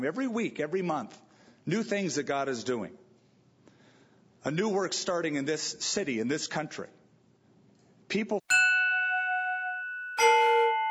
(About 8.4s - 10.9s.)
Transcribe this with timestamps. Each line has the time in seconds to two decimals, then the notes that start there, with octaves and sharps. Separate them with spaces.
8.50 F#5 F#6 E7 F#7
10.19 A#4 A5 C7 F#7